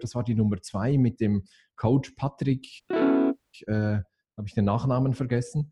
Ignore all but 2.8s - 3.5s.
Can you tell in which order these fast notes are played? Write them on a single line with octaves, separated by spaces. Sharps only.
F#4 E4 A4 B3 C#4